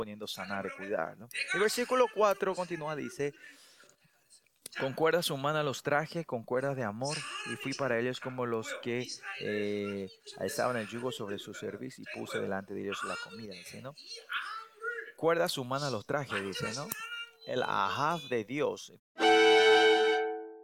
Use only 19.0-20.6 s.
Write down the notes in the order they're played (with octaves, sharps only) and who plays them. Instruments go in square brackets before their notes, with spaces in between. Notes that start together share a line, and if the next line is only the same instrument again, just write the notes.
[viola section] E4 A4 F#5 G5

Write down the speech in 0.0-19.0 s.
poniendo sanar y cuidar. ¿no? El versículo 4 continúa, dice, con cuerdas humanas los traje, con cuerdas de amor, y fui para ellos como los que eh, alzaban el yugo sobre su servicio y puse delante de ellos la comida, dice, ¿no? Cuerdas humanas los traje, dice, ¿no? el ahab de Dios,